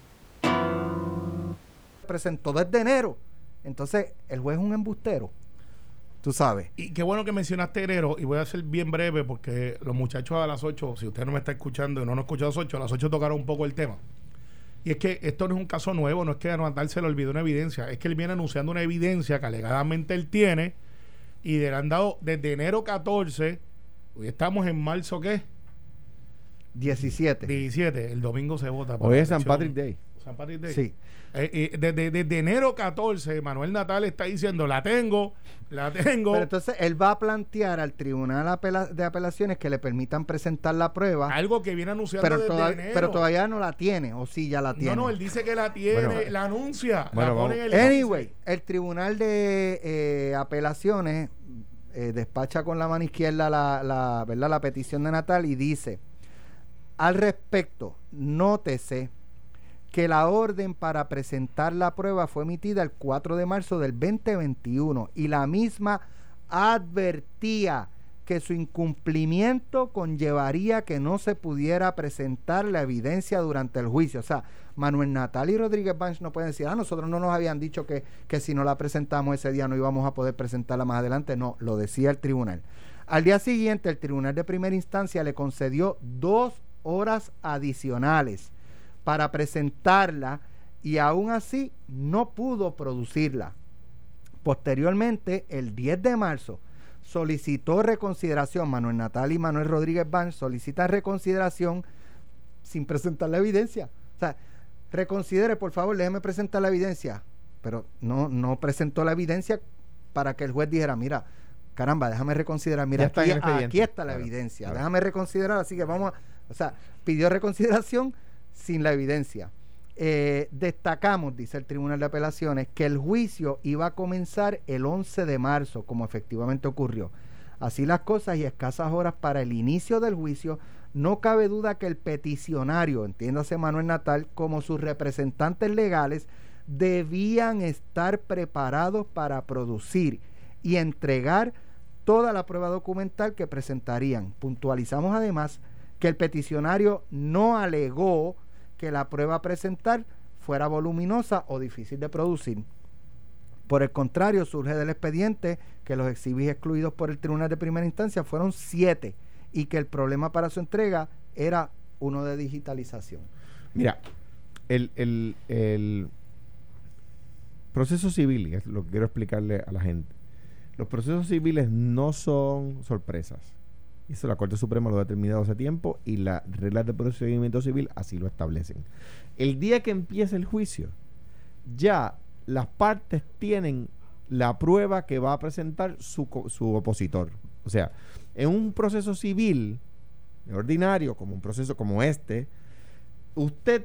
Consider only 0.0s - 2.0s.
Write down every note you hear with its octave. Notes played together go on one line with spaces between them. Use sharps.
F#2 B2 E3 F3 B3 E4